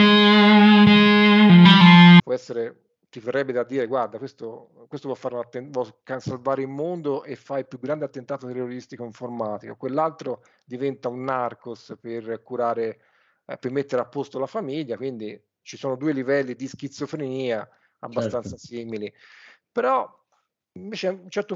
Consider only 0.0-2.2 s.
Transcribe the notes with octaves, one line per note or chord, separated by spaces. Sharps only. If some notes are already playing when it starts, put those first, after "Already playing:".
Already playing: G#3
G#3
F3
G3
F3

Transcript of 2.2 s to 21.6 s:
può essere, ti verrebbe da dire, guarda, questo, questo può, fare atten- può salvare il mondo e fa il più grande attentato terroristico informatico, quell'altro diventa un narcos per curare, eh, per mettere a posto la famiglia, quindi ci sono due livelli di schizofrenia abbastanza Certo. simili. Però invece a un certo